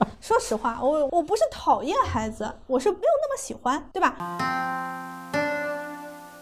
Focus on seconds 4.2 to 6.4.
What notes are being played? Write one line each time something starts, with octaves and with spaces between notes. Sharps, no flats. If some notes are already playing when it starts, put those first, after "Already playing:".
Already playing: F3
C4
D4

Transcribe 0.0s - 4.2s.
说实话， 我我不是讨厌孩子，我是没有那么喜欢，对吧？